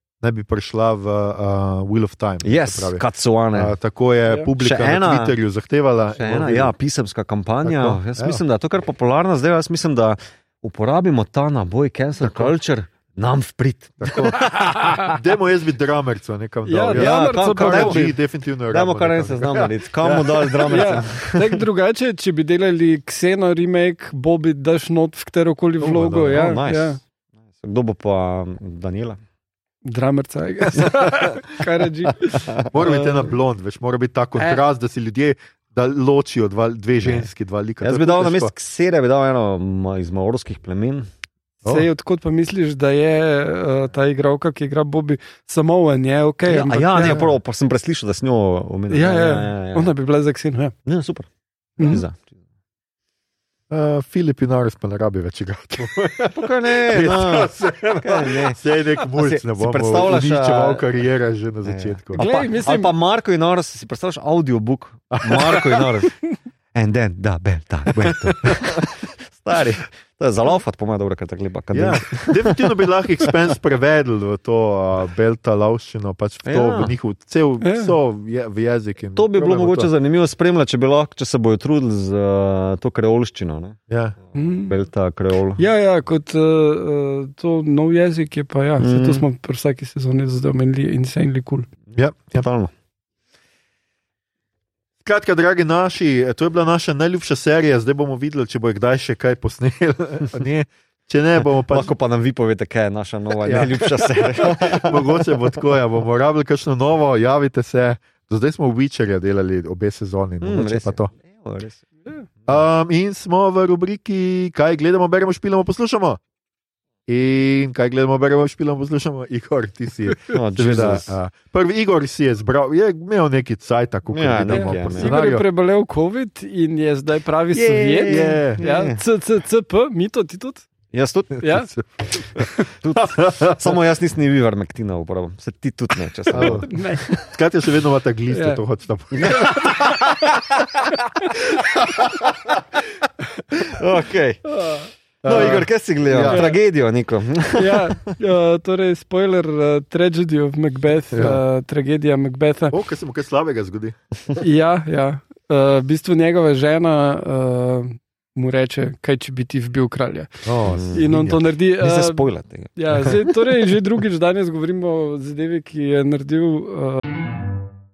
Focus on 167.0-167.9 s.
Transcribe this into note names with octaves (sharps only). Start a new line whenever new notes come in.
D3
E3
A#2
G2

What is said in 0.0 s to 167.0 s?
ne bi prišla v uh, Wheel of Time. Yes, kacuane. Uh, tako je Ja. publika Še na ena- Twitterju zahtevala. Še ena, ja, pisemska kampanja. Tako, Jaz evo. mislim, da je to kar popularno zdaj. Jaz mislim, da uporabimo ta naboj cancel Tako. culture nam v prid. Demo jaz bi dramerco nekam Ja, dal. ja, kam- Dramerco kam- pa dajmo- bi- definitivno rabimo kar en nekam. seznam Ja. narediti. Kam mu dali drame? Ja, tako drugače, če bi delali Xeno remake, Bobby daš not v katero koli vlogo. da. Ja, Oh, nice. ja. Kdo bo pa Daniela? Dramerca, I guess. kaj reči. Mora biti ena blond, veš, mora biti ta kontrast, da si ljudje da ločijo dva, dve ženski, dva lika. Jaz bi dal na težko. mest ksere, bi dal eno ma- iz maorskih plemen. Oh. Sej, odkot pa misliš, da je uh, ta igralka, ki igra Bobby, samo en je, ok. Ja, ampak, ja, ne, prav, pa sem preslišal, da s njo omenil. Ja, ja, Ona bi bila za Xeno. Ja. Ja, super. Mhm. Uh, Filip in Ares pa ne rabi več igrati. Tukaj ne, no. Ne. Sej nek mulj, Si- ne si bom predstavljaš, uničeval a- karijere že na začetku. Ali Glej, pa, mislim- ali pa Marko in Noras, si predstavljaš audiobook. Marko in Noras. And then, da, bel, ta, bel. Stari. To je za laufat, po mojem, dobro, kar tako lepa. Ja, definitivno bi lahko Expense prevedel v to uh, belta lavščino, pač v to Ja. v njihov cel Ja. so je, v jezik. in To bi bilo mogoče to. zanimivo spremljati, če, bi lahko, če se bojo trudili z uh, to kreolščino. Ne? Ja. Mm. Belta, kreol. Ja, ja, kot uh, to nov jezik je pa, ja, mm. Mhm. to smo pri vsaki sezoni zdaj omenili, insanely cool. Ja, ja. Totalno. Skratka, dragi naši, to je bila naša najljubša serija, zdaj bomo videli, če bo kdaj še kaj posnel. Ne. Če ne, bomo pač Lahko pa nam vi povete, kaj je naša nova Ja. najljubša serija. mogoče bo tako, ja, bomo rabili kakšno novo, javite se. Do zdaj smo v Witcherju delali obe sezoni, Mm, mogoče res pa to. Evo, res. Um, in smo v rubriki, kaj gledamo, beremo, špilamo, poslušamo. In kaj gledamo, beremo, špilamo, poslušamo, Igor, ti si. No, Seveda, Jezus. a, prvi Igor si je zbral, je imel neki cajt, tako kot Ja, vidimo je po imel. Igor je prebolel COVID in je zdaj pravi Je, sovjet. je. Ja, CCCP, mi to ti tudi. Jaz tudi, Ja? tudi. Samo jaz nisem ni Vivar Mektina uporabil, se ti tudi ne, če. Evo. Ne. Skratka, še vedno imate gliste, Ja. to hočete. Okay. No, Igor, kaj si gledal? Ja. Ja. Tragedijo, neko. Ja, uh, torej, spoiler, uh, tragedy of Macbeth, Ja. ja. uh, tragedija Macbetha. O, kaj se mu kaj slabega zgodi? Ja, ja. Uh, v bistvu njegova žena uh, mu reče, kaj če bi ti vbil kralja. Oh, In on to naredi. Ne se Uh, spojla tega. ja, zdaj, torej, že drugič danes govorimo o zadevi, ki je naredil uh,